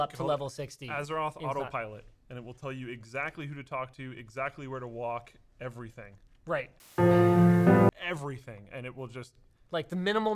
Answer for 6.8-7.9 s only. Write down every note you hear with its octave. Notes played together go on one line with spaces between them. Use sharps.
A2 F3
F3 A3
A2 G3 B3